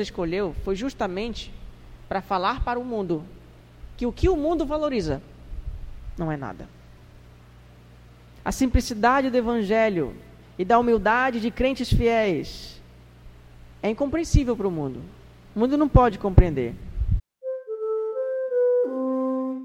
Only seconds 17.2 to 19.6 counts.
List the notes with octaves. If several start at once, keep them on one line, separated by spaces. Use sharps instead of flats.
C5
A4
A4
C5
B4
C4